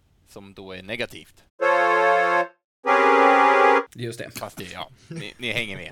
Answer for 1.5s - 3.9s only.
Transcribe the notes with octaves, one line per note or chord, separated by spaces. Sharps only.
F3 F4 A4 C5 C#5
C4 C#4 G4 G#4 A#4 B4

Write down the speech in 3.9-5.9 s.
just det. Fast det, ja, ni, ni hänger med.